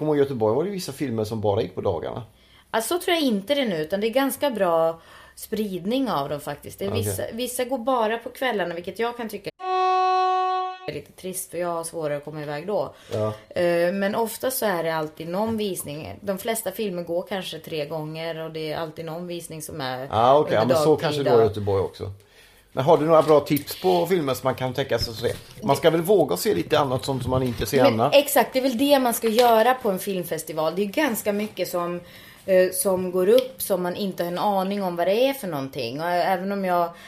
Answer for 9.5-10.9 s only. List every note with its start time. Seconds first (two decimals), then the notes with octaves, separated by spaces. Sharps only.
9.63 F#4